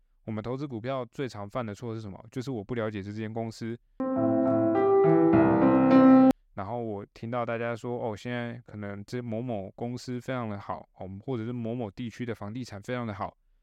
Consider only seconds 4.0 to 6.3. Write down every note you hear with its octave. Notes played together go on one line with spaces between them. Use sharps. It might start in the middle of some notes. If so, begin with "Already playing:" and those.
Already playing: C4
A2
A2
G4
E3
C2
C4
C4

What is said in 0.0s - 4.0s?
我们投资股票最常犯的错是什么？就是我不了解这间公司，